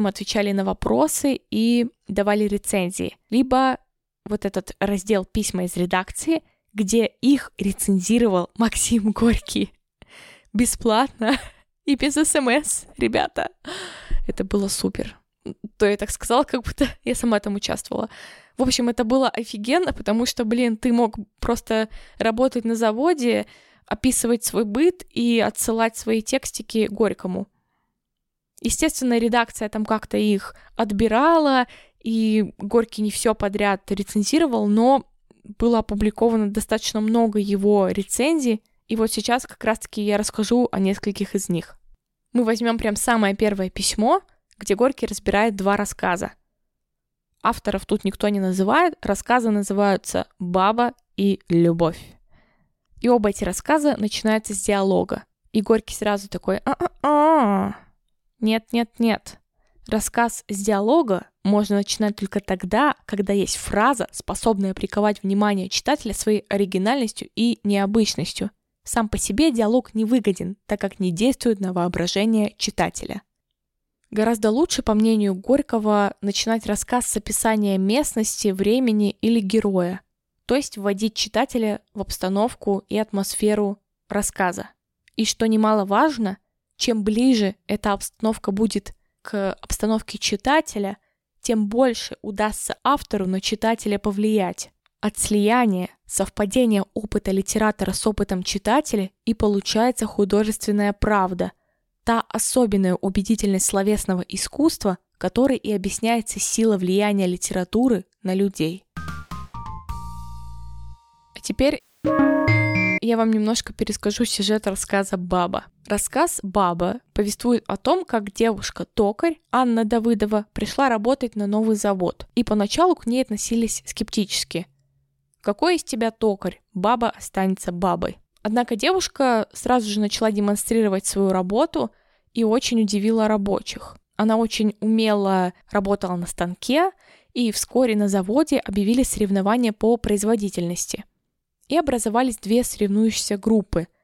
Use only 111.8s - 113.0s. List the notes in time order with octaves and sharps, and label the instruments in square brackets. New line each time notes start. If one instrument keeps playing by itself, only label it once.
[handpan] D#4 C#5 D#5
[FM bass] C#4 [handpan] D#4
[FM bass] A2 [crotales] C7
[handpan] F#3 [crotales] D7